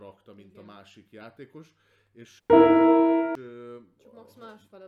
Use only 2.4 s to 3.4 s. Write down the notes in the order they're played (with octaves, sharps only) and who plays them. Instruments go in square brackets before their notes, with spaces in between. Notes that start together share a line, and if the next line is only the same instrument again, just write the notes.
[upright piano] E4 A#4